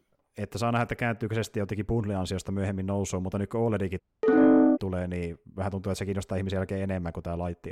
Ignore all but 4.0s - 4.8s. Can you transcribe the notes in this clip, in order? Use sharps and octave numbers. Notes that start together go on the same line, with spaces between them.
C4 D#4 A4 D5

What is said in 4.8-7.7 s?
tulee, niin vähän tuntuu, että se kiinnostaa ihmisiä jälkeen enemmän kuin tämä laitti.